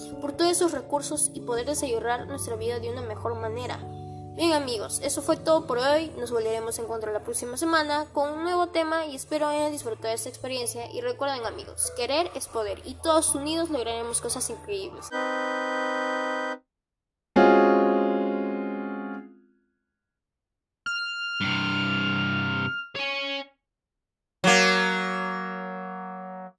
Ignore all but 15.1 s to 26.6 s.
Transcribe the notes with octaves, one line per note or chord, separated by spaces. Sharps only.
C4 D#4 B4 G6
G#3 C4 C#4 F4 F#4 G#4
F6
G2 C3
C#5 G#5
F#3 A#3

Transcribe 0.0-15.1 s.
por todos esos recursos y poder desayunar nuestra vida de una mejor manera. Bien amigos, eso fue todo por hoy. Nos volveremos a encontrar la próxima semana con un nuevo tema y espero hayan disfrutado de esta experiencia. Y recuerden amigos, querer es poder y todos unidos lograremos cosas increíbles.